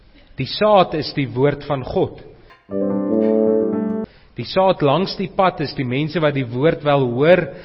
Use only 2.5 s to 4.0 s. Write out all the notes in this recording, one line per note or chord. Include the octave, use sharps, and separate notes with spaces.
G2 D5
C4
D4
A2
A3
G3
A3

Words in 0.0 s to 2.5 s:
Die saad is die woord van God.